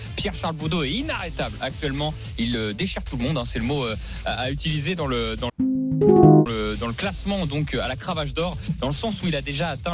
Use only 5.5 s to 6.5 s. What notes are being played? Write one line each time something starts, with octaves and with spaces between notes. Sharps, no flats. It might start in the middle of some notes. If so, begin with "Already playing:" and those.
G#3 C4
D#3
D#3
G#4
G#3 F#4
F4
D#3 G#3 D#4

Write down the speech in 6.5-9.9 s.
le, classement, donc à la cravache d'or, dans le sens où il a déjà atteint